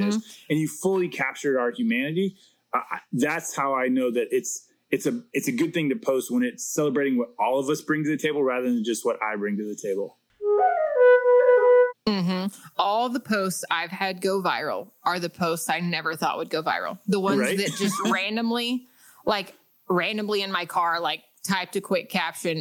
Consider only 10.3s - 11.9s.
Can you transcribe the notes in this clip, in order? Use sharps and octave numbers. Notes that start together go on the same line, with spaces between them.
G#4
F#5
F5
D#5
D5
B4
B4
D5
B4
G#4
B4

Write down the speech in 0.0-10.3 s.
it is. Mm-hmm. And you fully captured our humanity. Uh, that's how I know that it's, it's a, it's a good thing to post when it's celebrating what all of us bring to the table rather than just what I bring to the table.